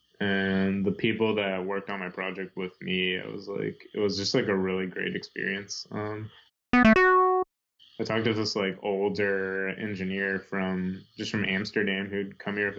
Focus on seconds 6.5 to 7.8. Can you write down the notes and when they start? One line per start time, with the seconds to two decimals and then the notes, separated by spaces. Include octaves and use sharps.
6.73 B3
6.85 A3
6.96 F#4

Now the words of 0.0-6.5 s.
and the people that worked on my project with me, it was like it was just like a really great experience. Um,